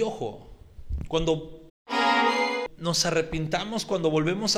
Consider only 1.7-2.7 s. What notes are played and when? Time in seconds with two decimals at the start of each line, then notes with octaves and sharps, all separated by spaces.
1.89 A#3 B3 C#4 G#4 A#4
2.27 B4 C7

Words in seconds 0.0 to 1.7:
ojo, cuando